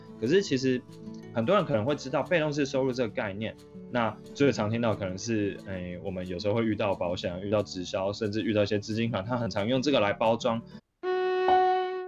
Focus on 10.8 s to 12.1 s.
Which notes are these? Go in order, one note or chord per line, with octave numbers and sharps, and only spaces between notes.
F#4
F#5